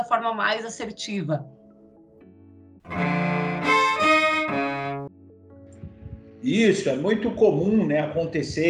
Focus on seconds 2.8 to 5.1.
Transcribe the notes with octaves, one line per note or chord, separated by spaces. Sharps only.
F2 D3
A4 C5
D#4 D#5
C#3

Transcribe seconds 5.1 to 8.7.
Isso, é muito comum né, acontecer